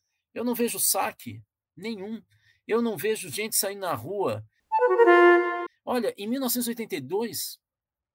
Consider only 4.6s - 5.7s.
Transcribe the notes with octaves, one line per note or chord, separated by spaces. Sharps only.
A5
B4
F#4
A#4
F4